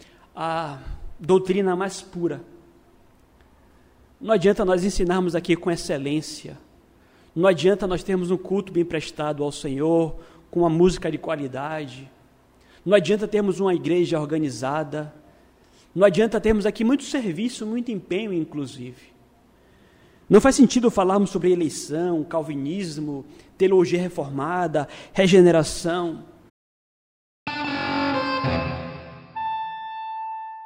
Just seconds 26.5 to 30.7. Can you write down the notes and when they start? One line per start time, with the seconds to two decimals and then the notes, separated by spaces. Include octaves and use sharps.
27.48 D4 A5
27.65 C#4 A5
28.14 C5
28.44 E2 C3
29.36 A5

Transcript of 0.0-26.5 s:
a doutrina mais pura. Não adianta nós ensinarmos aqui com excelência. Não adianta nós termos um culto bem prestado ao Senhor, com uma música de qualidade. Não adianta termos uma igreja organizada. Não adianta termos aqui muito serviço, muito empenho, inclusive. Não faz sentido falarmos sobre eleição, calvinismo, teologia reformada, regeneração,